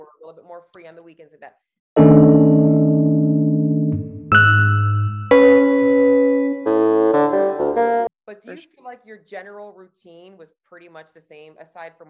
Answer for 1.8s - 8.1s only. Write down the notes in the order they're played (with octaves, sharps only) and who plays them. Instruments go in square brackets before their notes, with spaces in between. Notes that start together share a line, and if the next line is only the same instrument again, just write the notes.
[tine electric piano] D#3 A3 C#4 D4 A4 D#5
[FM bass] G#2 [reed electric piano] E6 F#6
[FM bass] C#4 [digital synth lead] B4
[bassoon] A2
D3
G3
D2
A#3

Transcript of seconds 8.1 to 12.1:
But do you feel like your general routine was pretty much the same aside from